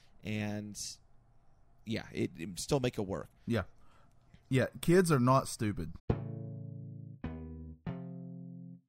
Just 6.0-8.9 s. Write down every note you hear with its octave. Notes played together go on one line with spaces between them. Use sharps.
A2 C#3 E3 A3
D#2 B3
C3 F3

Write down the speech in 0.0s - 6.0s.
and yeah, it, it still make it work. Yeah. Yeah, kids are not stupid.